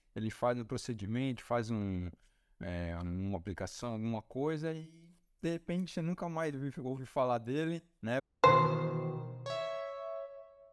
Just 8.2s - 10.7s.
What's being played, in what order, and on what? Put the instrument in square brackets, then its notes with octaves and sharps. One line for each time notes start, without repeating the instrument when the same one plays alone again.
[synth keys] B2 D#3 E3 [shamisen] C5
[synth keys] C#5 E5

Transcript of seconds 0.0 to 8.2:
ele faz um procedimento, faz um, é, uma aplicação, alguma coisa e de repente você nunca mais ouve falar dele, né?